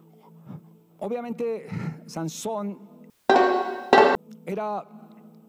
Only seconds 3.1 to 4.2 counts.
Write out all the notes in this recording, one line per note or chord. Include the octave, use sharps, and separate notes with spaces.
G4
F#4
G4
A4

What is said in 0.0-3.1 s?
obviamente Sansón